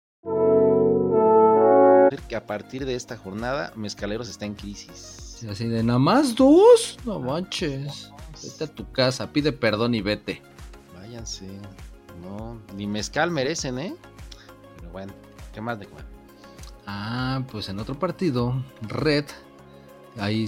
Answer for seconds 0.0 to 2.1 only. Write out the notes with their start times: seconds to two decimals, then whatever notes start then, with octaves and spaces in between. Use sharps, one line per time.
0.25 F#2 C#3 F#3 B3 E4 A4
1.10 A2 A3 E4 A4
1.53 C#4 F#4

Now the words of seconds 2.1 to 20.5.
decir que a partir de esta jornada, Mezcaleros está en crisis. Así de nada más dos, no manches. Vete a tu casa, pide perdón y vete. Váyanse. No, ni mezcal merecen, ¿eh? Pero bueno, ¿qué más de Juan? Ah, pues en otro partido, Red, ahí